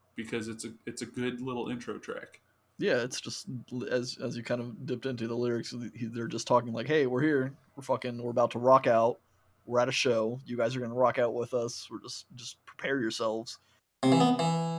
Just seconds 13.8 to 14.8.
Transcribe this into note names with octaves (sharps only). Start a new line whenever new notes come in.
C3
E3
B3
E3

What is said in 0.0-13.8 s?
because it's a it's a good little intro track. Yeah, it's just as as you kind of dipped into the lyrics, they're just talking like, "Hey, we're here. We're fucking. We're about to rock out. We're at a show. You guys are gonna rock out with us. We're just just prepare yourselves